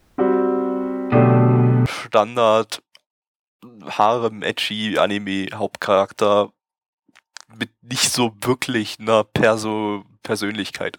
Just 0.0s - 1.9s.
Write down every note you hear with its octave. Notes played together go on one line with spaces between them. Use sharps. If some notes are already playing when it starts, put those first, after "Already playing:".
G3 C4 F#4
B2 D3 F#3 A3 D4 G4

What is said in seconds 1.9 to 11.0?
Standard Harem Edgy Anime Hauptcharakter mit nicht so wirklich einer Perso Persönlichkeit.